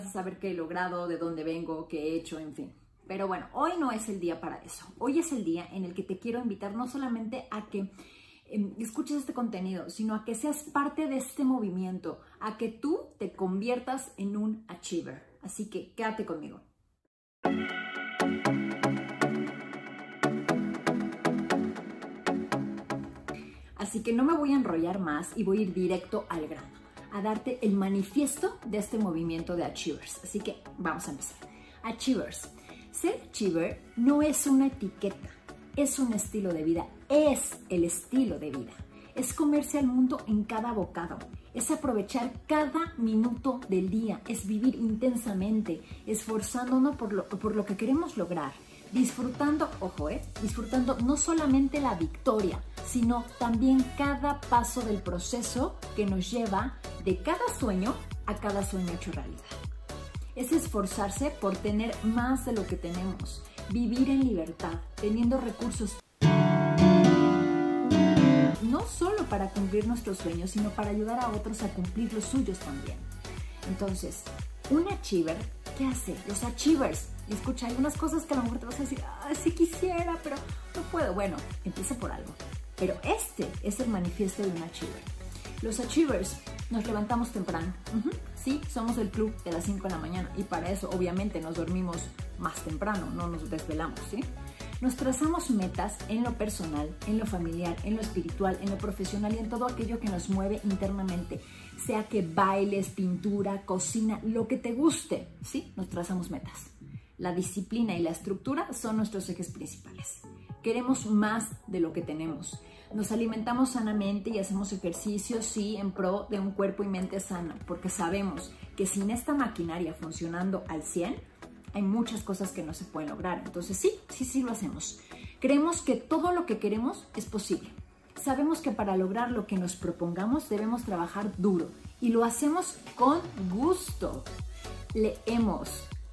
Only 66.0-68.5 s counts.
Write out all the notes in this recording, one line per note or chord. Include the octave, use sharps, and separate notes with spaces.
D3 E3 F#3 C#4
E3 F#3 D4 F4
B3 D4 F4 B4
F#3 G#3 C#4 D#4 E4
D3 E3 C4 D4 D#4 G4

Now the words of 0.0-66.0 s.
a saber qué he logrado, de dónde vengo, qué he hecho, en fin. Pero bueno, hoy no es el día para eso. Hoy es el día en el que te quiero invitar no solamente a que escuches este contenido, sino a que seas parte de este movimiento, a que tú te conviertas en un achiever. Así que quédate conmigo. Así que no me voy a enrollar más y voy a ir directo al grano, a darte el manifiesto de este movimiento de Achievers. Así que vamos a empezar. Achievers. Ser Achiever no es una etiqueta, es un estilo de vida, es el estilo de vida. Es comerse al mundo en cada bocado, es aprovechar cada minuto del día, es vivir intensamente, esforzándonos por lo, por lo que queremos lograr, disfrutando, ojo, eh, disfrutando no solamente la victoria, sino también cada paso del proceso que nos lleva de cada sueño a cada sueño hecho realidad. Es esforzarse por tener más de lo que tenemos, vivir en libertad, teniendo recursos